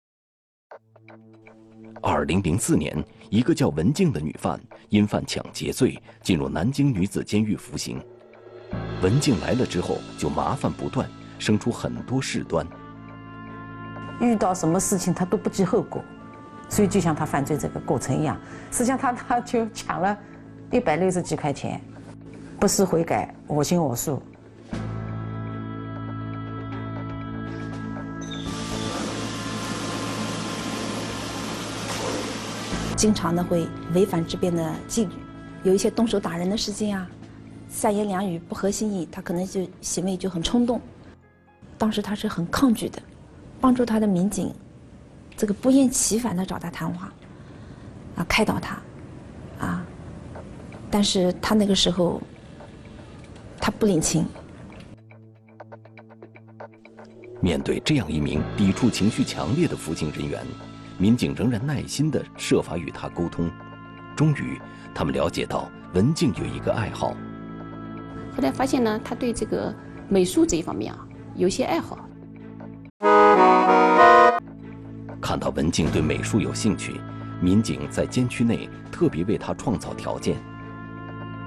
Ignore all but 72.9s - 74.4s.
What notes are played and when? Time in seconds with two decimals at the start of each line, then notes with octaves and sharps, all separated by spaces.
73.02 G#3 D#4 G#4 B4
73.33 F#3 B3 D#4 F#4
73.65 F#3 B3 D#4 A#4
73.97 A#3 F4 B4 D#5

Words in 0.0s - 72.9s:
二零零四年，一个叫文静的女犯因犯抢劫罪进入南京女子监狱服刑。文静来了之后，就麻烦不断，生出很多事端。遇到什么事情她都不计后果，所以就像她犯罪这个过程一样，实际上她她就抢了一百六十几块钱，不思悔改，我行我素。经常呢会违反这边的纪律，有一些动手打人的事情啊，三言两语不合心意，他可能就行为就很冲动。当时他是很抗拒的。帮助他的民警，这个不厌其烦的找他谈话，啊，开导他，啊，但是他那个时候，他不领情。面对这样一名抵触情绪强烈的服刑人员，民警仍然耐心的设法与他沟通。终于，他们了解到文静有一个爱好。后来发现呢，他对这个美术这一方面啊，有些爱好。